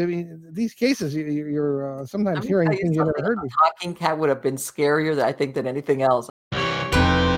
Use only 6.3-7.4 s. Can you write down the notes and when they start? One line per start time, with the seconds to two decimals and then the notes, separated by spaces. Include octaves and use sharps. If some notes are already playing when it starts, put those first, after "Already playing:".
6.52 C2 E3 G4 C#5
6.92 E1 F2 C4 D#4 G4 B4 C5